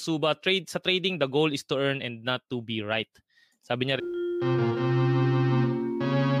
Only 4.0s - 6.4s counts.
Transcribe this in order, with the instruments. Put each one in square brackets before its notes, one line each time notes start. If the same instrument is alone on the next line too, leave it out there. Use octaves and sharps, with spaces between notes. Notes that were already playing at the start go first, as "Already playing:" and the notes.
Already playing: [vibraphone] F4
F4
[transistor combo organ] C3 [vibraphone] F4
[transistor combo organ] A#2
[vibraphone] F4
[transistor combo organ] C3
[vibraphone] C#4
G4
A#3
A#3
[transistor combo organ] C#3 [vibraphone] C4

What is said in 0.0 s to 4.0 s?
Suba, trade sa trading, the goal is to earn and not to be right. Sabi niya